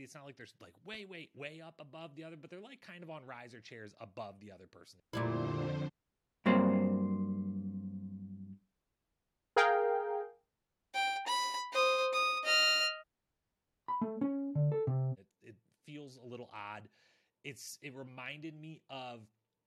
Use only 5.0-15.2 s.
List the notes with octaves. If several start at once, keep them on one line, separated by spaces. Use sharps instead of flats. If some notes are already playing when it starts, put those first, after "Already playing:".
F2 A#2 D3 G3 E4 C5
G2 F#3 A#3 C4 C5
G#4 A#4 F5 G5
G5
B5
C5 D#6
D#6
D#5 F6
B5
A3
C#4
D3
A4
C3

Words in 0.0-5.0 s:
It's not like there's like way way way up above the other, but they're like kind of on riser chairs above the other person.